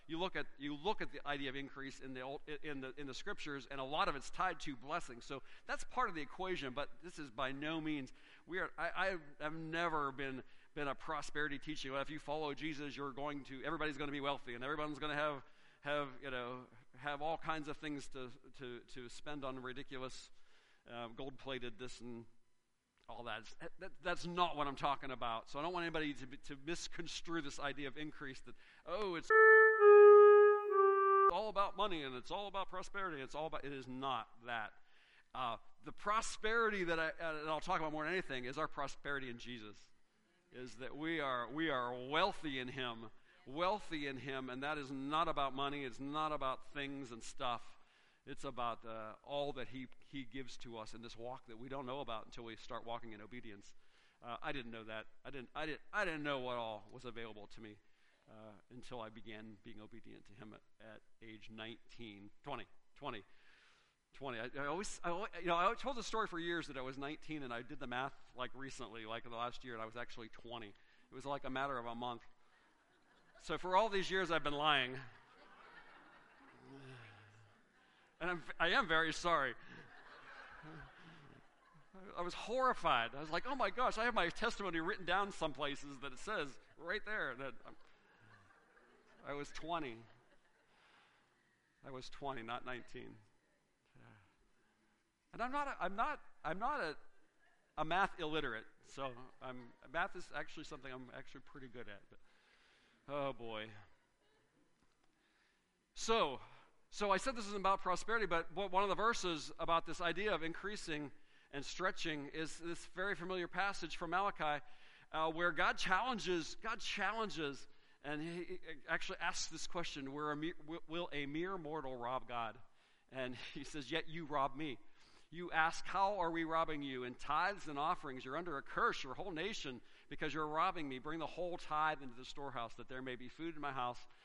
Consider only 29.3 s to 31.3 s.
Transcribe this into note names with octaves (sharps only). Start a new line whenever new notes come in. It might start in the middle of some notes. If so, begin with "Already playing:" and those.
Already playing: A4
G#4
G4